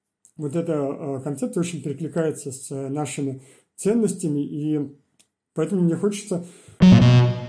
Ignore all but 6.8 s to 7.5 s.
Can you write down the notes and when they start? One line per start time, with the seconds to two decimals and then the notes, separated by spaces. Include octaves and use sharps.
6.82 F#3
6.92 A#2
7.01 B2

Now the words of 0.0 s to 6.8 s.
вот эта э, концепция очень перекликается с нашими ценностями, и Поэтому мне хочется